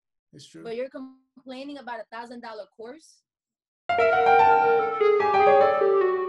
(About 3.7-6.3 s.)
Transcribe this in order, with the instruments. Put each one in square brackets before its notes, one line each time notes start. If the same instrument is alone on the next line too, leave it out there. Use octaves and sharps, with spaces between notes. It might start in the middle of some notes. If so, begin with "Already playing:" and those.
[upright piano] F5
[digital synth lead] A#4 [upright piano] E5
[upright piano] F#5
G5
A5
[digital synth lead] A4
G#4
[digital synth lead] G4 [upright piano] G#5
[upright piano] G5
[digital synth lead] G#4
[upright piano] C#5
[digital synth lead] A4 [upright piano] D5
[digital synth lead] G4
F#4